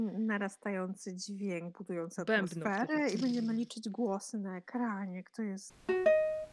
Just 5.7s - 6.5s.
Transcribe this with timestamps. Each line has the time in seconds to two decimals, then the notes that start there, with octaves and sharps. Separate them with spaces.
5.89 F#4
6.06 D#5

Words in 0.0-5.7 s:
narastający dźwięk budujący Bębnów atmosferę i będziemy liczyć głosy na ekranie, kto jest